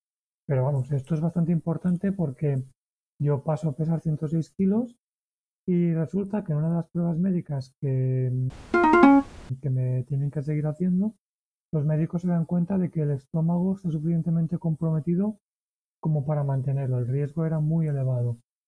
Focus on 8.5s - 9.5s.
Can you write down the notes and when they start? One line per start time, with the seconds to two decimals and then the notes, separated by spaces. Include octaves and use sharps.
8.74 F4
8.83 D#4
8.93 F4
9.03 C#4